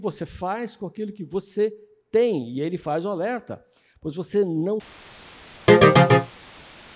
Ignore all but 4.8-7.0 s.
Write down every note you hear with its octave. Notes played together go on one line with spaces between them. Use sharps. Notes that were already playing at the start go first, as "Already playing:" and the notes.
F3 G#3
D#3 G3
C#3 F3
C#3 F3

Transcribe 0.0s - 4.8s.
você faz com aquilo que você tem. E ele faz o alerta: pois você não